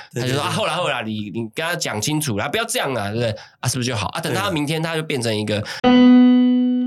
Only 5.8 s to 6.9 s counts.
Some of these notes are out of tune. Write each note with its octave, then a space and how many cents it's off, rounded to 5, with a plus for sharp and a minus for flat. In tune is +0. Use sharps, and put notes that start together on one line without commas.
B3 +15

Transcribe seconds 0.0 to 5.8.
他就说啊，后来后来你你跟他讲清楚啦，不要这样啊，对不对？啊，是不是就好？啊？等他明天他就变成一个